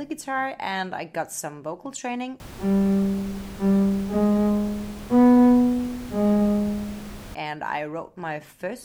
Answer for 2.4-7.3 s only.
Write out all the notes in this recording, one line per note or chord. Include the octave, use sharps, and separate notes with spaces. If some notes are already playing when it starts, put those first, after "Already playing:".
G3
G3
G#3
B3
G#3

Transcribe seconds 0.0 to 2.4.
guitar and I got some vocal training